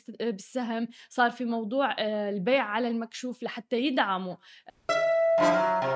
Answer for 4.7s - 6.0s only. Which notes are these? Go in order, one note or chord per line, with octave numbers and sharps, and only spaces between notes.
E5
G2 F3 E4
F#3
C3